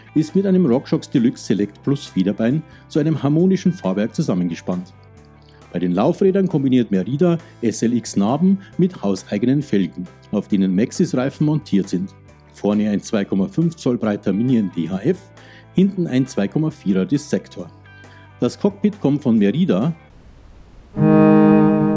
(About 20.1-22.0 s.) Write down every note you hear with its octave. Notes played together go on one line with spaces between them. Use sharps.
D#3 G#3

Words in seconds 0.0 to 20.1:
ist mit einem RockShox Deluxe Select Plus Fiederbein zu einem harmonischen Fahrwerk zusammengespannt. Bei den Laufrädern kombiniert Merida SLX Narben mit hauseigenen Felgen, auf denen Maxis-Reifen montiert sind. Vorne ein 2,5 Zoll breiter Minion DHF, hinten ein 2,4er Dissector. Das Cockpit kommt von Merida,